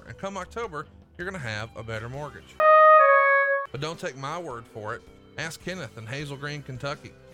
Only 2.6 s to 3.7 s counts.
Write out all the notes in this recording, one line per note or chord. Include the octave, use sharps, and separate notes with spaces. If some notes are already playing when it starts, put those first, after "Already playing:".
Already playing: D#5
C#5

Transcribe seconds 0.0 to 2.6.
And come October, you're going to have a better mortgage.